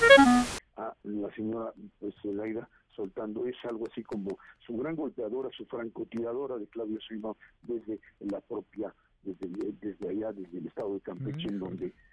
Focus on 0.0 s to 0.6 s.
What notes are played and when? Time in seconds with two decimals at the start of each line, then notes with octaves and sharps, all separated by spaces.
0.02 A#4
0.10 C#5
0.17 C#4
0.25 B3